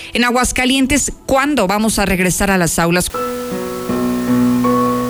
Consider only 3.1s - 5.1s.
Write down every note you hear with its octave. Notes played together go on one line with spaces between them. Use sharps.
B3 E6
F#3
B1
B2
B3 C#6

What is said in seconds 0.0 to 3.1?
En Aguascalientes, ¿cuándo vamos a regresar a las aulas?